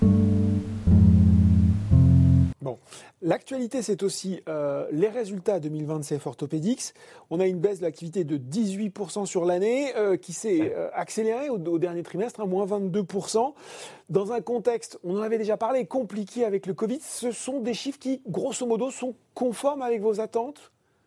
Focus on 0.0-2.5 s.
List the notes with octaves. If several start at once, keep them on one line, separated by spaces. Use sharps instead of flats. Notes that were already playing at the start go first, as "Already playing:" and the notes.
G2 A3
F2 G#2
F2 C3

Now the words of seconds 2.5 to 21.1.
Bon, l'actualité, c'est aussi euh, les résultats 2020 de CF Orthopédix. On a une baisse de l'activité de 18% sur l'année euh, qui s'est euh, accélérée au, dernier trimestre, à hein, moins 22%. Dans un contexte, on en avait déjà parlé, compliqué avec le Covid, ce sont des chiffres qui, grosso modo, sont conformes avec vos attentes?